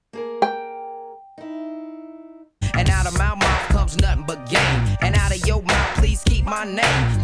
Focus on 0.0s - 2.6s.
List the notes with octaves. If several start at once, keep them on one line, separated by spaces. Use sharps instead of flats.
A#3 G#4 A#4
G5
D#4 E4